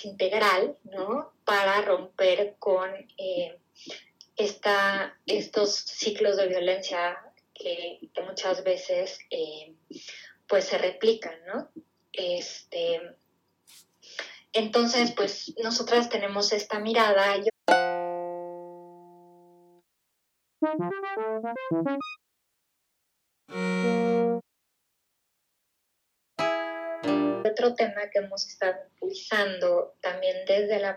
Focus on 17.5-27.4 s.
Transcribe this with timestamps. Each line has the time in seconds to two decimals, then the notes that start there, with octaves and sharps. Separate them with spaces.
17.68 F3 F#5
20.62 D#4
20.79 F3
20.91 G4
21.02 G4
21.17 A3
21.43 A#3
21.56 C5
21.71 E3
21.85 C#4
22.01 D#6
23.50 F#3 A#4
23.84 A#3
26.39 E4 G#4 E5
27.03 A#2 G3 D4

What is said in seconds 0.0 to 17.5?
integral, ¿no? Para romper con eh, esta, estos ciclos de violencia que, muchas veces eh, pues se replican, ¿no? Este, entonces, pues nosotras tenemos esta mirada y